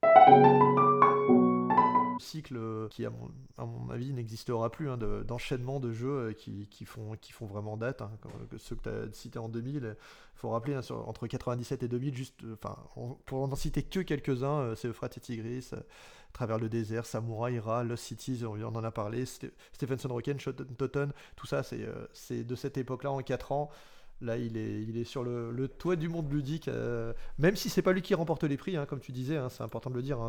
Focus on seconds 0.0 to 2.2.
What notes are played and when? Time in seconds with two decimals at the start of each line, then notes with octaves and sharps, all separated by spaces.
0.03 E5
0.16 F#5
0.27 C#3 F#3 B3 G5
0.44 A5
0.61 B5
0.77 D6
1.02 C#6
1.28 B2 F#3 B3
1.70 A5
1.77 B5
1.95 B5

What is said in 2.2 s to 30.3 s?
cycle euh, qui à mon, à mon avis n'existera plus hein, de- d'enchaînement de jeux euh, qui, qui font, qui font vraiment date. hein, comme, que ceux que tu as cités en 2000, il faut rappeler hein, sur- entre 97 et 2000, juste, euh, enfin en- pour n'en citer que quelques-uns, euh, c'est Euphrates et Tigris, euh, Travers le désert, Samurai, Ra, Lost Cities, on, on en a parlé, Ste- Stephenson Rocken, Totten, tout ça, c'est euh, c'est de cette époque-là, en 4 ans. Là, il est, sur le, toit du monde ludique, euh, même si c'est pas lui qui remporte les prix, hein, comme tu disais, hein, c'est important de le dire, hein,